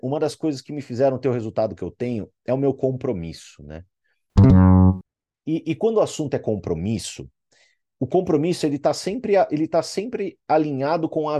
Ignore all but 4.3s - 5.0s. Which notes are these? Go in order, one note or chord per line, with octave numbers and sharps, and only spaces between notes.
G2
C3
F#2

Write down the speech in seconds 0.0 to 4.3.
uma das coisas que me fizeram ter o resultado que eu tenho é o meu compromisso, né?